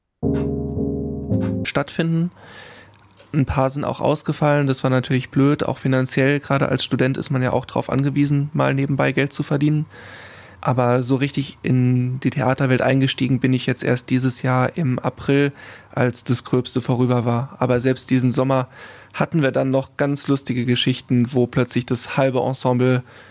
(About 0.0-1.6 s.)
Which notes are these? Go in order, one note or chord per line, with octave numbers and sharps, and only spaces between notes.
D#2 C#3 G#3
D#2 C#3 G#3
G#2 F#3 C4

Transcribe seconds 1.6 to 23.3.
stattfinden. Ein paar sind auch ausgefallen, das war natürlich blöd, auch finanziell. Gerade als Student ist man ja auch darauf angewiesen, mal nebenbei Geld zu verdienen. Aber so richtig in die Theaterwelt eingestiegen bin ich jetzt erst dieses Jahr im April, als das Gröbste vorüber war. Aber selbst diesen Sommer hatten wir dann noch ganz lustige Geschichten, wo plötzlich das halbe Ensemble